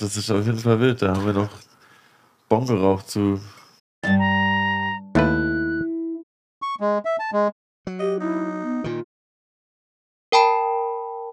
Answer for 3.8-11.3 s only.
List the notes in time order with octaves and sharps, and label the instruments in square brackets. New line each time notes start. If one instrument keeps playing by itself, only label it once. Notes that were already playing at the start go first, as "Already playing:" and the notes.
[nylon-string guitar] E2 G2 [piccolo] A6
[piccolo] A#5
[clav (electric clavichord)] D#2 A3 B4 [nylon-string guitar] E4 [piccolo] F#6
[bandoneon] C#6
G#3
E5
A5
G#3
[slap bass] F#3
[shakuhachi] G4 [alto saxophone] D#5
[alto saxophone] D#4 [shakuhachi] E4
[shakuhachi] B3
[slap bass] A#2 D#3 [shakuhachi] F4
[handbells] A#4 G5 A5 B5